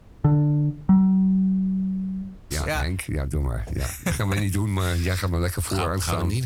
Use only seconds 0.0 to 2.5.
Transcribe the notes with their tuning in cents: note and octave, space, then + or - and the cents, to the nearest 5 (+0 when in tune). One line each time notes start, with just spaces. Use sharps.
D3 +10
F#3 +40